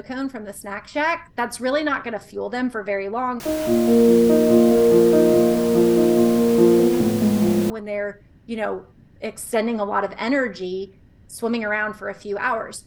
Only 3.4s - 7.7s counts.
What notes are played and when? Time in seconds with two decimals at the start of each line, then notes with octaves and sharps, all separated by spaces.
3.45 D#4
3.67 A#2
3.88 A#3
4.08 F3
4.29 D#4
4.50 A#2
4.71 A#3
4.91 F3
5.13 D#4
5.33 A#2
5.54 A#3
5.75 F3
5.96 D#4
6.16 A#2
6.37 A#3
6.58 F3
6.79 B3
7.00 A2
7.21 G#3
7.42 F3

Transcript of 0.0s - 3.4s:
cone from the snack shack that's really not going to fuel them for very long